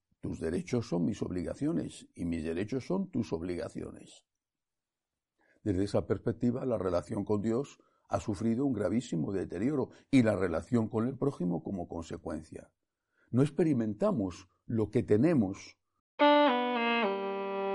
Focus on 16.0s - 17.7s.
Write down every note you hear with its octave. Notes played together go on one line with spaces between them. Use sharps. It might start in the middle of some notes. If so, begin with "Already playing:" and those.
D4
B3
A#3
G3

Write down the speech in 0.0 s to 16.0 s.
tus derechos son mis obligaciones y mis derechos son tus obligaciones. Desde esa perspectiva, la relación con Dios ha sufrido un gravísimo deterioro y la relación con el prójimo como consecuencia. No experimentamos lo que tenemos